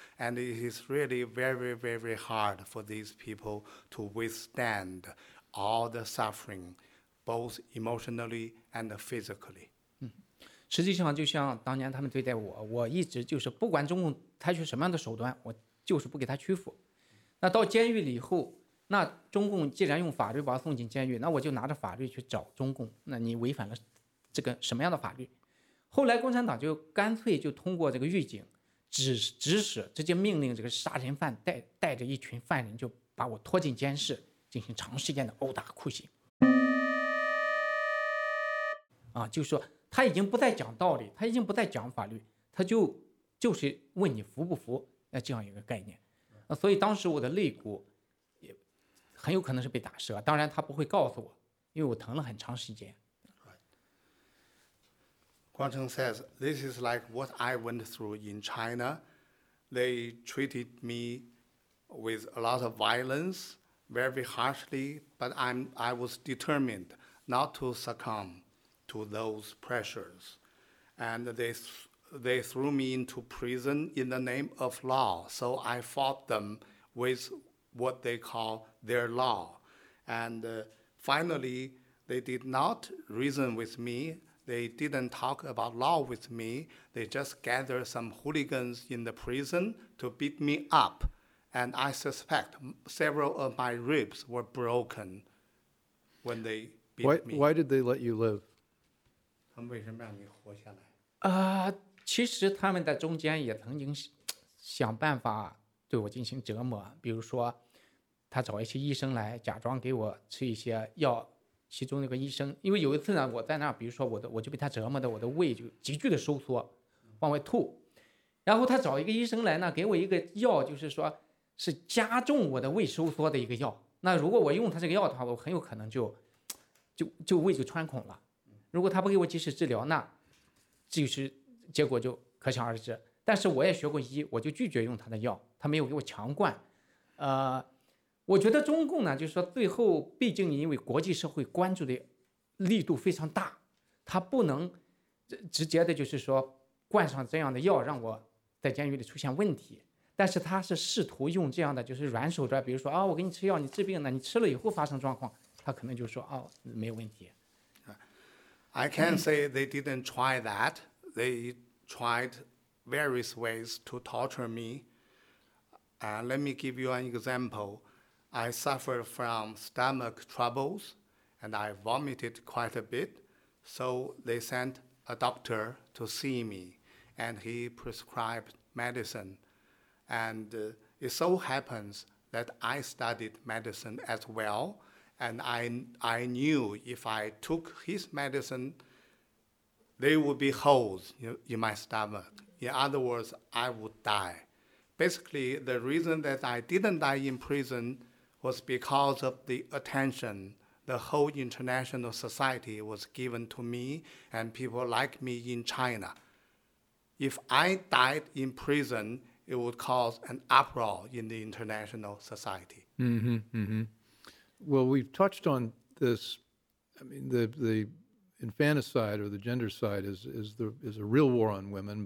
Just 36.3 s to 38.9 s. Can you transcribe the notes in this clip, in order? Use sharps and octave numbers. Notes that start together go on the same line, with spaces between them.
B3 C4 D5 D#5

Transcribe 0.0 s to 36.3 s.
and it is really very, very hard for these people to withstand all the suffering, both emotionally and physically. 实际上，就像当年他们对待我，我一直就是不管中共采取什么样的手段，我就是不给他屈服。那到监狱里以后，那中共既然用法律把他送进监狱，那我就拿着法律去找中共。那你违反了这个什么样的法律？后来共产党就干脆就通过这个狱警指指使，直接命令这个杀人犯带带着一群犯人就把我拖进监室，进行长时间的殴打酷刑。